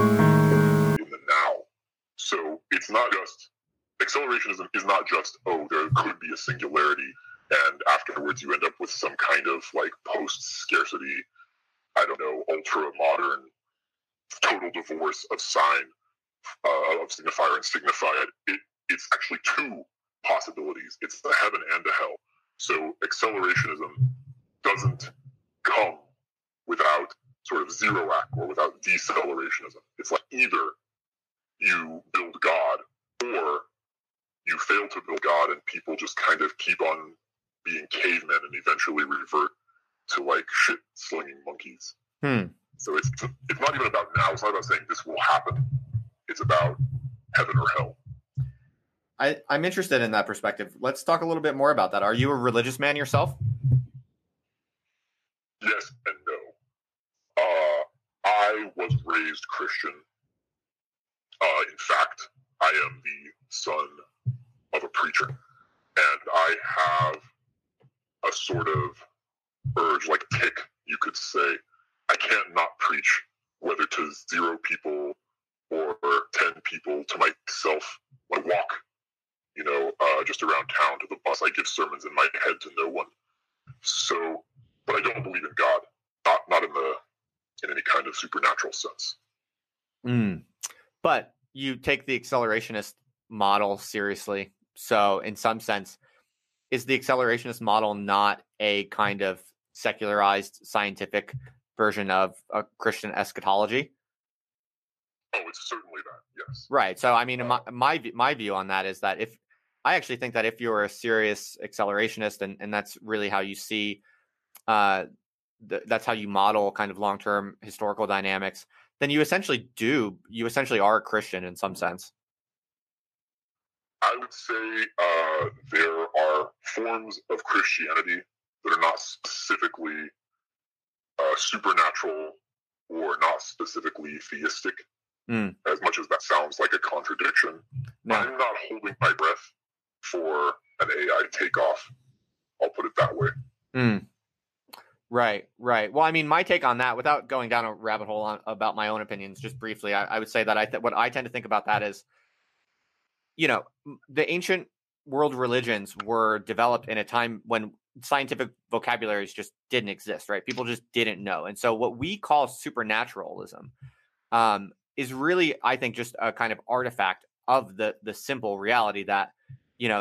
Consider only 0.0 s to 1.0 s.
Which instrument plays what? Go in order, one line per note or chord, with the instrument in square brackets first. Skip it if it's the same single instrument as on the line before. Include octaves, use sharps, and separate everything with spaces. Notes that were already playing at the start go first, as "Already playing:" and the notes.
Already playing: [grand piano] A2 G#3 C#6
D#3
G#3